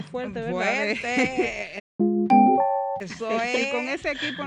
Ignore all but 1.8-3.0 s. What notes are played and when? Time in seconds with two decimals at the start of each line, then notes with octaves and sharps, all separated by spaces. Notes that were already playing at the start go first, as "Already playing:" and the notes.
2.00 G#3 F4
2.30 G#3 B3 C#4 G5
2.46 C4 F#4 G#4
2.58 C#5 A5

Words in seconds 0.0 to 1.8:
fuerte, ¿verdad? Fuerte,